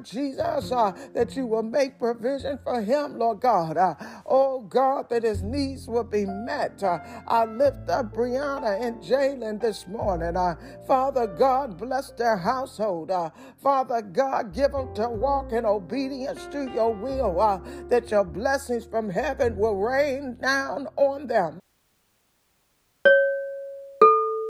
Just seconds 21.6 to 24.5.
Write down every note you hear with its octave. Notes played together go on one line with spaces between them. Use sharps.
C#5
A4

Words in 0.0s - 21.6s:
Jesus, uh, that you will make provision for him, Lord God. Uh, oh, God, that his needs will be met. Uh, I lift up Brianna and Jalen this morning. Uh, Father God, bless their household. Uh, Father God, give them to walk in obedience to your will, uh, that your blessings from heaven will rain down on them.